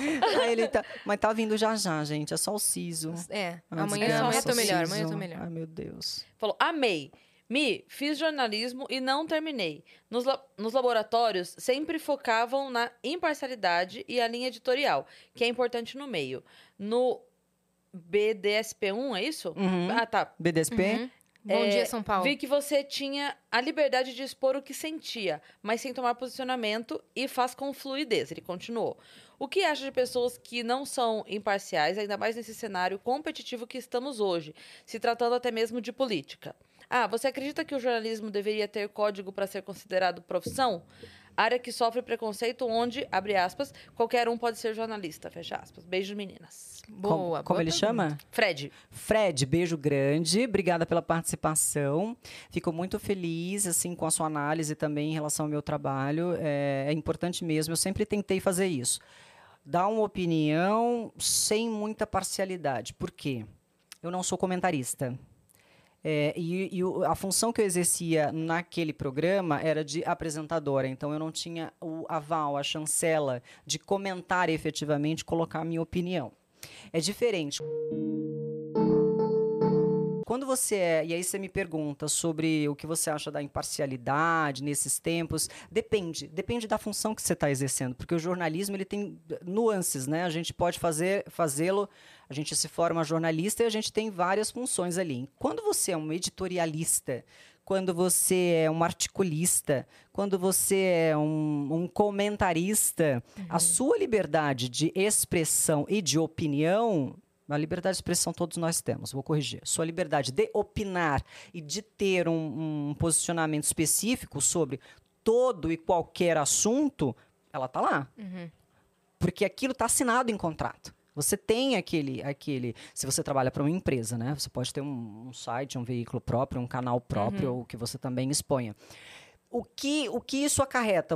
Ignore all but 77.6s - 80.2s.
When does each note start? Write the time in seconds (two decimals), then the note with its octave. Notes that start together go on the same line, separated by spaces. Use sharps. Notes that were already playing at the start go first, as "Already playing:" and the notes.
Already playing: D3 A#4
77.91 D3 A3 D#4
78.75 D#3 F#3 A3 D#4 A4
79.19 A4
79.61 D#3 F#3 A3 D#4 A4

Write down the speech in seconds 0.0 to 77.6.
Aí ele tá... Mas tá vindo já já, gente. É só o siso. É. Ah, Amanhã, amanhã eu tô o melhor. Amanhã eu tô melhor. Ai, meu Deus. Falou, amei. Mi, fiz jornalismo e não terminei. Nos, la- nos laboratórios, sempre focavam na imparcialidade e a linha editorial, que é importante no meio. No BDSP1, é isso? Uhum. Ah, tá. BDSP? Uhum. Bom É, dia, São Paulo. Vi que você tinha a liberdade de expor o que sentia, mas sem tomar posicionamento e faz com fluidez. Ele continuou. O que acha de pessoas que não são imparciais, ainda mais nesse cenário competitivo que estamos hoje, se tratando até mesmo de política? Ah, você acredita que o jornalismo deveria ter código para ser considerado profissão? Área que sofre preconceito onde, abre aspas, qualquer um pode ser jornalista, fecha aspas. Beijo, meninas. Boa. como como boa ele pergunta. chama? Fred, Fred, beijo grande. Obrigada pela participação. Fico muito feliz, assim, com a sua análise também em relação ao meu trabalho. É, é importante mesmo. Eu sempre tentei fazer isso. Dar uma opinião sem muita parcialidade. Por quê? Eu não sou comentarista. É, e e a função que eu exercia naquele programa era de apresentadora, então eu não tinha o aval, a chancela de comentar efetivamente, colocar a minha opinião. É diferente.